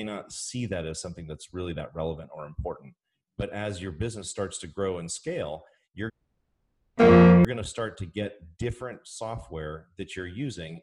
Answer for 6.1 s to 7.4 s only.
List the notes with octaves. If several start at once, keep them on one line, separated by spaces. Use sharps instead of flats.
F2 A#3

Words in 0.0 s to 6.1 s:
not see that as something that's really that relevant or important but as your business starts to grow and scale you're